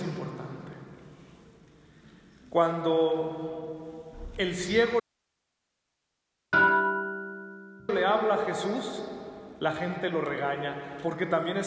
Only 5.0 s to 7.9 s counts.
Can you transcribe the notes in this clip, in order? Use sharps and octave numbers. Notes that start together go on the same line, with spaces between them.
G3 E4 F6 F#6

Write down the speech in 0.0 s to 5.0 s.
importante. Cuando el ciego